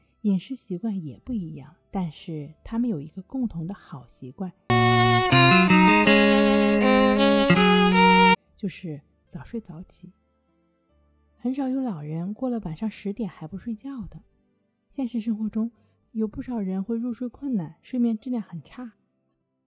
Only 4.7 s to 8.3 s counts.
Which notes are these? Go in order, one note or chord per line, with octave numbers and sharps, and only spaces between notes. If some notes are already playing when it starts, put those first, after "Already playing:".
Already playing: A#2 F#4
C3 F4
F#3
F#3 D#4
G#3
G#3 C#4
C4
C#4
F3
F#3 G#4
A#4